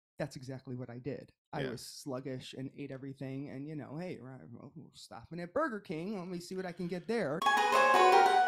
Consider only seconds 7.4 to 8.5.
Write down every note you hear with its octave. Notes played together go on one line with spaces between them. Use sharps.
G#5 C#6
G#4 B4 A#5
C5 C#5 D#5 G#5
F#4 B4 C#5
G4 A#4
F#5